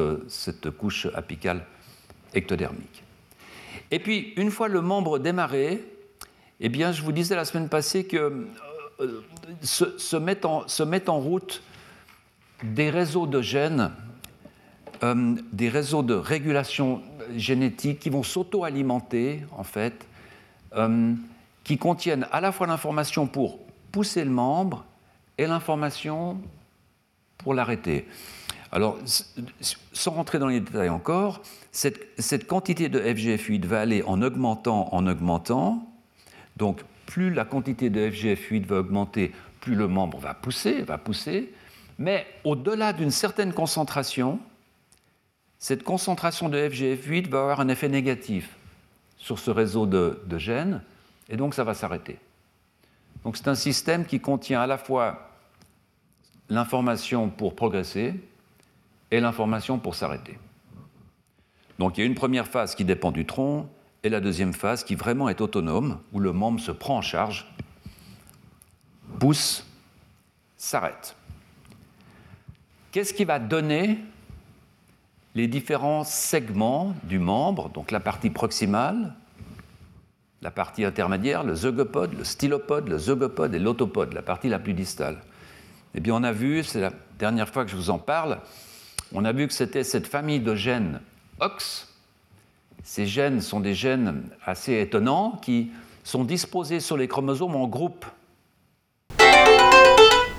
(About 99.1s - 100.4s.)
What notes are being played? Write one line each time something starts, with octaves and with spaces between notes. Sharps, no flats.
C4 F#4 A4 E5
D5
A4
B4
C5
B4
A4
B4